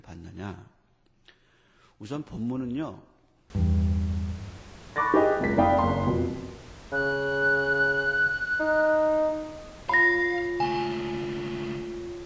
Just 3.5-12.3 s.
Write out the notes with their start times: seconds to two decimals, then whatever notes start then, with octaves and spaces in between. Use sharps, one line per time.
3.55 E2 G2
4.96 B5 C#6 D6 F#6 A6 A#6
5.14 G4 G#4 D#5
5.40 F#1 C#2 B6
5.57 F1 D5 F5 G5 B5 D#6
5.79 F#1 C6
6.07 F2 B2
6.92 C#3 F#6
8.60 D#4
9.89 F4 C#5 F5 B5 A#6
10.60 C#2 A3 G#5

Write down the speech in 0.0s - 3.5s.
봤느냐? 우선 본문은요,